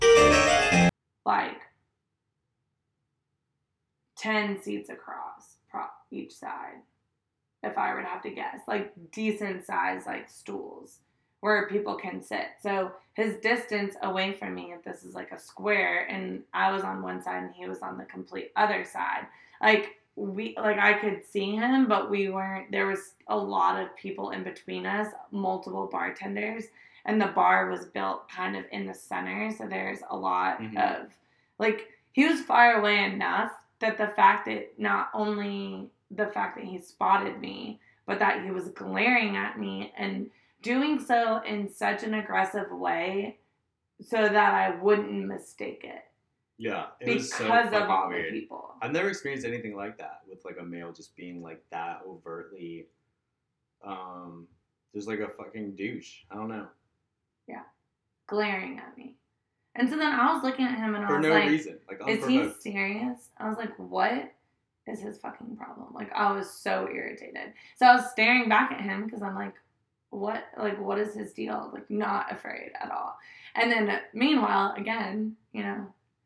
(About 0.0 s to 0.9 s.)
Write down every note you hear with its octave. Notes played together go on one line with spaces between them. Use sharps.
G4 A#4 B5
D2 C4 D5 A#5 D6
D#4 C#5 E5 G5
D#5 F5 F#5
G#4 A5
F2 C4 G#5